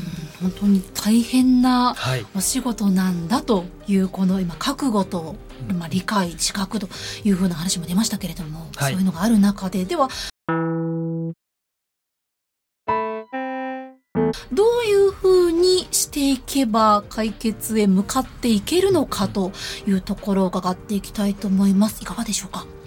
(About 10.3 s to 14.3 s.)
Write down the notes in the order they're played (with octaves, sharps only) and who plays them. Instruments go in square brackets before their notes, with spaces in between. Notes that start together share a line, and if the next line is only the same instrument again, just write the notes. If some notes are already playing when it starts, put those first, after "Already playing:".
[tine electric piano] E3
[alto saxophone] A3 [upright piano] B5
[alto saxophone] C4
[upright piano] E2 A3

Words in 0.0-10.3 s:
本当に大変なお仕事なんだというこの今覚悟と、まあ、理解自覚というふうな話も出ましたけれども、はい、そういうのがある中ででは